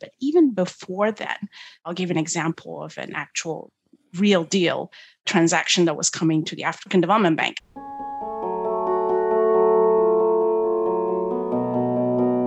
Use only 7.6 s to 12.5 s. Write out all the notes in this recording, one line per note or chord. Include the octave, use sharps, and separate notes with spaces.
C#4
C#4
A3
F#3
A3
F#4
F#4
A3
F#3
F#3
F4
F#3
F#3
F4
F#3
F#3
B3
B2
B2
B2
B2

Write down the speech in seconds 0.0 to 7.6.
But even before then, I'll give an example of an actual real deal transaction that was coming to the African Development Bank.